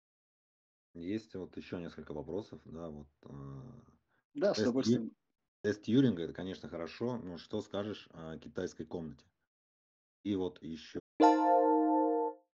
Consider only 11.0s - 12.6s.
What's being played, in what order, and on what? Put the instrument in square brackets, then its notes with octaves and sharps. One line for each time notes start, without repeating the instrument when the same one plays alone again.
[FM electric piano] D#4 A#4 C5 F5 A5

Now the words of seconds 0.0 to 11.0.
Есть вот еще несколько вопросов, да, вот. Э, да, с удовольствием. Тест Юринга, это, конечно, хорошо, но что скажешь о китайской комнате? И вот еще...